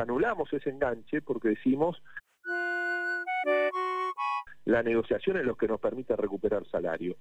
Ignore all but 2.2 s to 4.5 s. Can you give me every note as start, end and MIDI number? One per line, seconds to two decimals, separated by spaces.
2.45 3.22 65
2.45 3.22 90
3.26 3.41 78
3.44 3.71 62
3.44 3.71 66
3.44 3.71 74
3.72 4.10 66
3.72 4.10 84
3.72 4.10 85
4.17 4.38 80
4.17 4.38 83
4.17 4.38 85